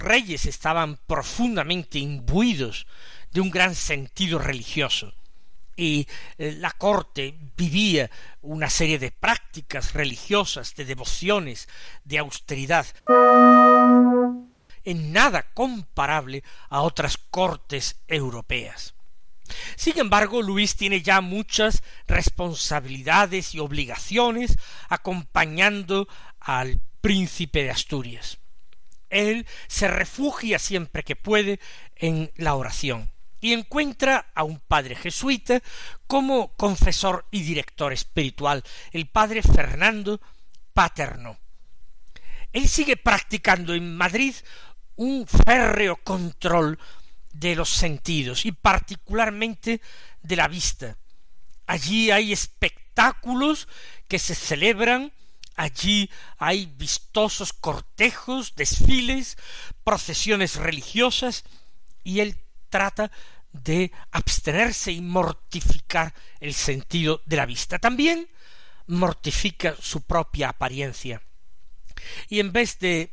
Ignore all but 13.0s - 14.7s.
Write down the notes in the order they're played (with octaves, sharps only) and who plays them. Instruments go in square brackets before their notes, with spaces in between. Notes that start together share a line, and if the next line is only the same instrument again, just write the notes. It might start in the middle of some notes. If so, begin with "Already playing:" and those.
[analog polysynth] B3 [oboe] D#5